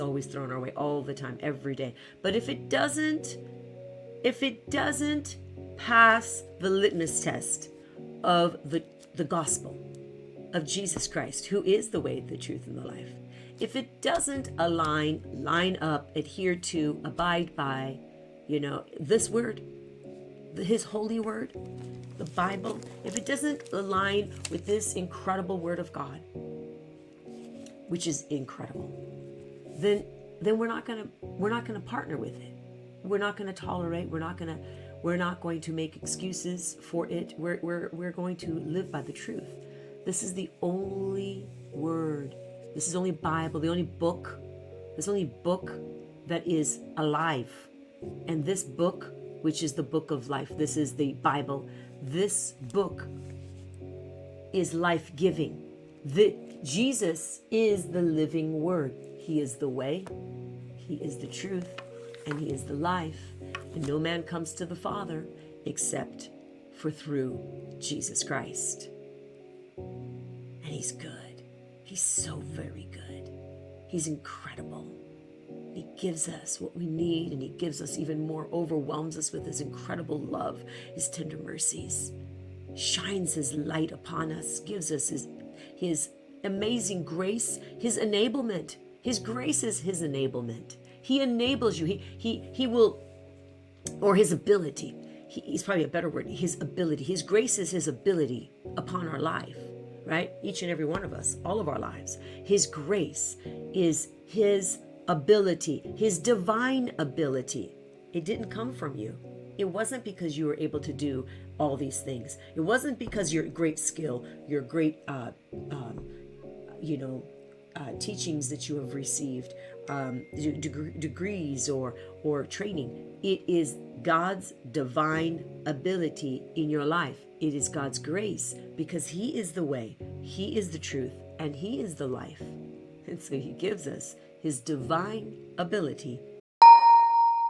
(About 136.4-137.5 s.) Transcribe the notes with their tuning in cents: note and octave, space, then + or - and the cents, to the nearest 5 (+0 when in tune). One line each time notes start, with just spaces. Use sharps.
A#5 -5